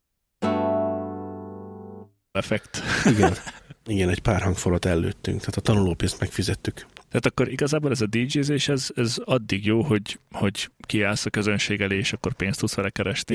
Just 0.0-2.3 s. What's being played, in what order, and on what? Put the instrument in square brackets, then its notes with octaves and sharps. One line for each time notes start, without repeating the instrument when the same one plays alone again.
[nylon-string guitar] G2 A3 B3 F#4 E5